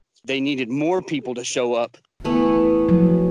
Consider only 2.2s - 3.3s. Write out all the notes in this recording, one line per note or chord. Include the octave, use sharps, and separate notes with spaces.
E3 A3 B3
F3 F#3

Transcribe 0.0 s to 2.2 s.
they needed more people to show up